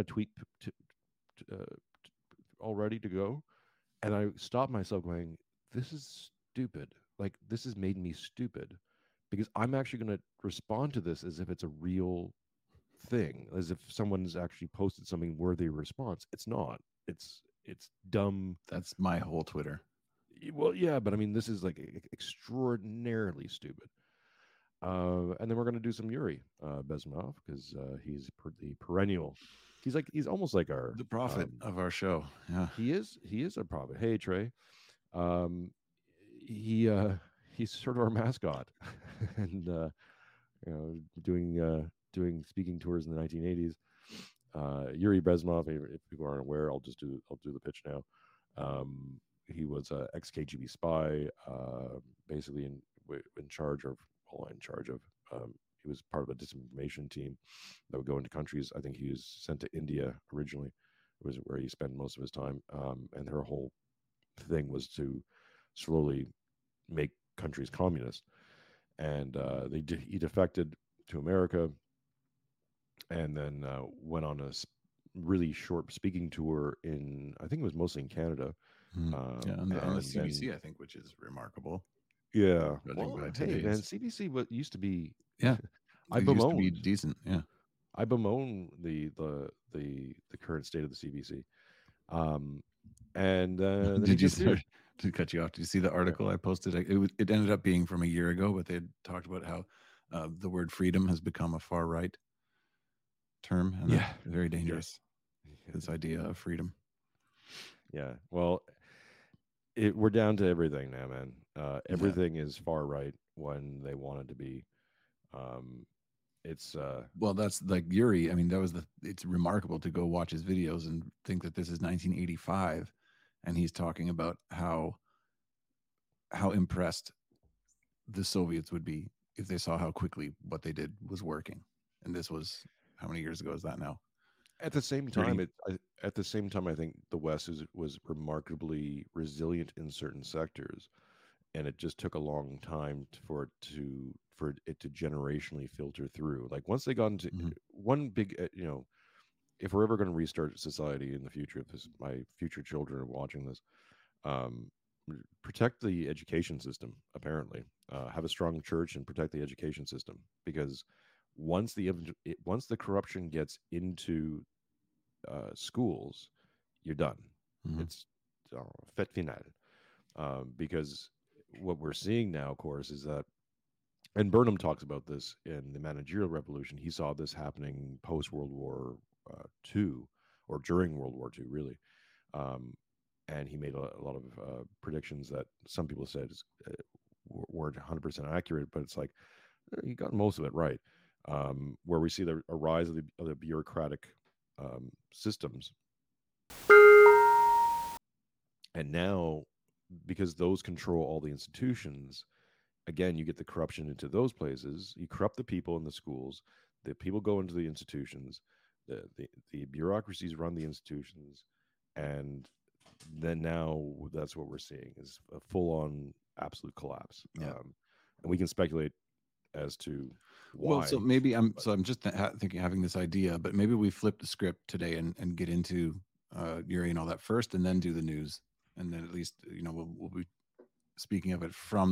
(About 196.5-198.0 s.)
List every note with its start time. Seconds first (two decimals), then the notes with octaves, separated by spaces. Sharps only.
196.70 G#4 D#6 F6 G6 C7
197.06 A#5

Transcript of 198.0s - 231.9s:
And now, because those control all the institutions, again, you get the corruption into those places. You corrupt the people in the schools. The people go into the institutions. The, the, the bureaucracies run the institutions. And then now that's what we're seeing is a full on absolute collapse. Yeah. Um, and we can speculate as to why. Well, so maybe I'm but, so I'm just th- thinking having this idea, but maybe we flip the script today and, and get into uh, Yuri and all that first, and then do the news, and then at least you know we'll, we'll be speaking of it from